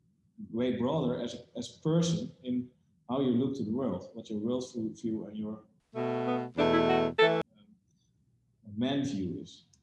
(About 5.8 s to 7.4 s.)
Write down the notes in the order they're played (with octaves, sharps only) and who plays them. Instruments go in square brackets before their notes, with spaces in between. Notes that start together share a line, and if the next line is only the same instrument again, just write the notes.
[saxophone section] B2 A3
B3
E2 B2 A3 D4
E4
F#4
E3 A3 A4